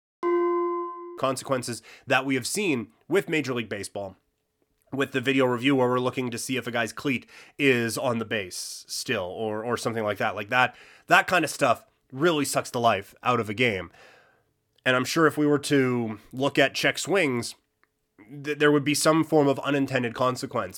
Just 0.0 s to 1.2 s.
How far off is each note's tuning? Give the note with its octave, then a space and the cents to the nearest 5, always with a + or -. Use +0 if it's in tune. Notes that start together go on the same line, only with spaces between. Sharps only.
F4 +0 C6 -25